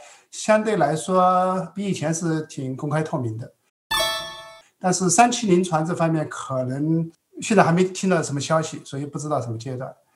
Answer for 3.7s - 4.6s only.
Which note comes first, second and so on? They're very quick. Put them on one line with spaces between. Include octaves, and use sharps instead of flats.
A5 D6 C#6 E5